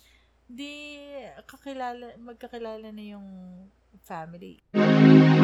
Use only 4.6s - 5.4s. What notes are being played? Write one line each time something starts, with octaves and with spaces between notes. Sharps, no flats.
D#3 G#3 C4 D#4 F#4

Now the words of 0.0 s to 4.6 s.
Di, kakilala, magkakilala na yung family.